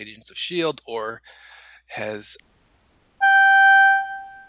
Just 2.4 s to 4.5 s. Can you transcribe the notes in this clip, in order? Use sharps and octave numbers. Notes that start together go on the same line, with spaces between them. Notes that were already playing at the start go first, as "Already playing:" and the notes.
G5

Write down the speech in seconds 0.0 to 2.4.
Agents of Shield or has